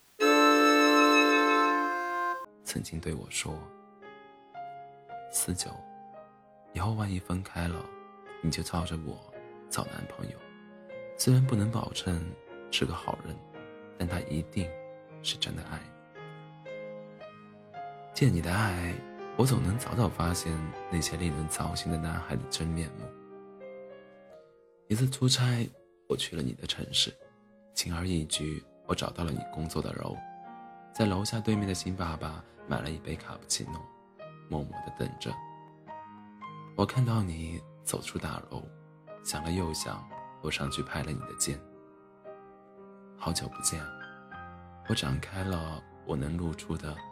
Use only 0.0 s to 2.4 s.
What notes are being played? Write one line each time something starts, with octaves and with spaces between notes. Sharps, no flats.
D4 F4 A4 C5 E6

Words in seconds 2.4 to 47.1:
曾经对我说：“四九，以后万一分开了，你就照着我找男朋友。虽然不能保证是个好人，但他一定是真的爱你。借你的爱，我总能早早发现那些令人糟心的男孩的真面目。一次出差。”我去了你的城市，轻而易举，我找到了你工作的楼，在楼下对面的新爸爸买了一杯卡布奇诺，默默的等着。我看到你走出大楼，想了又想，我上去拍了你的肩。好久不见，我展开了我能露出的